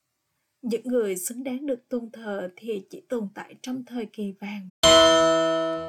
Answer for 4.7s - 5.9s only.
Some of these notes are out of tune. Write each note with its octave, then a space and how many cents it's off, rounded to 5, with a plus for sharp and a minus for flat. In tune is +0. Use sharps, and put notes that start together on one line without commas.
E3 -20 C6 +0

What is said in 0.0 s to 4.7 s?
những người xứng đáng được tôn thờ thì chỉ tồn tại trong thời kỳ vàng